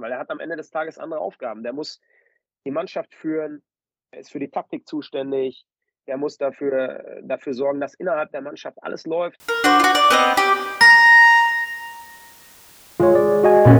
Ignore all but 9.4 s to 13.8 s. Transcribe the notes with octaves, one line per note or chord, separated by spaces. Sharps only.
A#4
D4 F#4 C5
F4 F#4
D5
B3 C4 D#5
G4
A#5 A#6
G#3 F4 C#5
D5
F#4 D#5 G#5
A#2 B3 C#4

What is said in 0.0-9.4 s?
Weil er hat am Ende des Tages andere Aufgaben. Der muss die Mannschaft führen, er ist für die Taktik zuständig, der muss dafür, dafür sorgen, dass innerhalb der Mannschaft alles läuft.